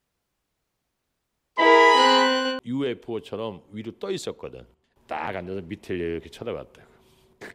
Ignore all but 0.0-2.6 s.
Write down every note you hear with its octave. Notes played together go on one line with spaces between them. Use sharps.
E4 G#4 A#4 A#5 B5
C4 F#6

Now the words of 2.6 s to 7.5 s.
UFO처럼 위로 떠 있었거든. 딱 앉아서 밑을 이렇게 쳐다봤다. 그